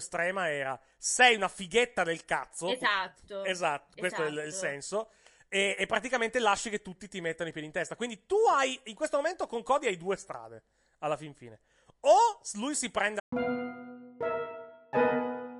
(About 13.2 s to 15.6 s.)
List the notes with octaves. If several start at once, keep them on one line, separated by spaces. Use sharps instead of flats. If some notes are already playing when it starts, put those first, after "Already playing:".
B3 F5
A#4 E5
B3 A#4 B4 D#5 G#5 A5